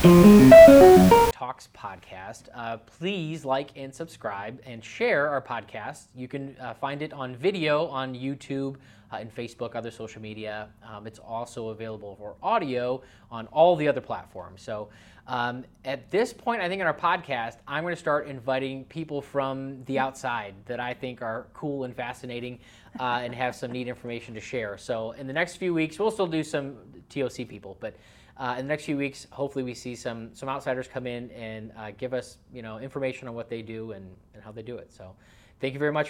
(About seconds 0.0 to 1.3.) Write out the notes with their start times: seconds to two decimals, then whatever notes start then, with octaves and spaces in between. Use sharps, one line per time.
0.05 F3
0.24 G#3
0.39 C3
0.52 E5
0.68 C#4
0.81 F#4
0.96 F#2
1.11 A#4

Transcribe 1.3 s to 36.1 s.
Talks podcast. Uh, please like and subscribe and share our podcast. You can uh, find it on video on YouTube uh, and Facebook, other social media. Um, it's also available for audio on all the other platforms. So, um, at this point, I think in our podcast, I'm going to start inviting people from the outside that I think are cool and fascinating uh, and have some neat information to share. So, in the next few weeks, we'll still do some TOC people, but uh, in the next few weeks, hopefully, we see some some outsiders come in and uh, give us you know information on what they do and, and how they do it. So, thank you very much